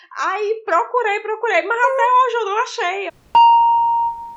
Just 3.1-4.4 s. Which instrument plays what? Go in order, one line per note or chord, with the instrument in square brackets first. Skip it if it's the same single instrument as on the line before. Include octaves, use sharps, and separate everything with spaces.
[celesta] A#5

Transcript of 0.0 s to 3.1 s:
Aí procurei, procurei, mas até hoje eu não achei.